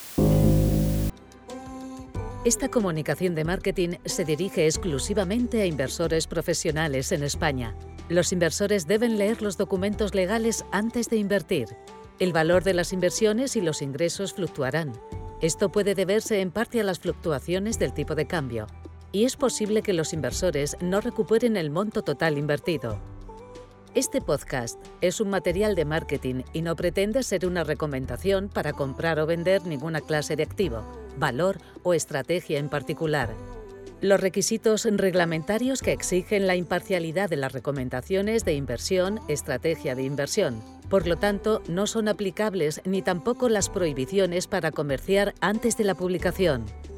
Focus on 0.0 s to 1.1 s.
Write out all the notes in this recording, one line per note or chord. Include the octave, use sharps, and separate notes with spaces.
G#1
G#1
G#1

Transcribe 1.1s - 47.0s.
Esta comunicación de marketing se dirige exclusivamente a inversores profesionales en España. Los inversores deben leer los documentos legales antes de invertir. El valor de las inversiones y los ingresos fluctuarán. Esto puede deberse en parte a las fluctuaciones del tipo de cambio, y es posible que los inversores no recuperen el monto total invertido. Este podcast es un material de marketing y no pretende ser una recomendación para comprar o vender ninguna clase de activo valor o estrategia en particular. Los requisitos reglamentarios que exigen la imparcialidad de las recomendaciones de inversión, estrategia de inversión. Por lo tanto, no son aplicables ni tampoco las prohibiciones para comerciar antes de la publicación.